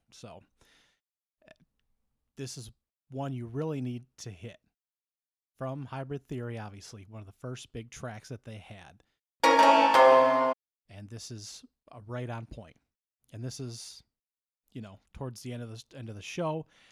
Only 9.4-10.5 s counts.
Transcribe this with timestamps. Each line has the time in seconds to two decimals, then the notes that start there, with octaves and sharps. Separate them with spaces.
9.43 C#4 E4 A#4
9.59 A3 C#4
9.94 C3 C6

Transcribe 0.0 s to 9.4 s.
So eh, this is one you really need to hit. From Hybrid Theory, obviously, one of the first big tracks that they had.